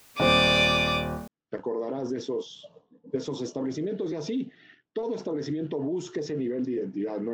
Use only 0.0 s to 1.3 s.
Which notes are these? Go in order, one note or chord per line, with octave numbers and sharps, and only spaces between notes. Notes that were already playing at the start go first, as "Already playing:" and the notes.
D#1 C4 D5 D6 D#6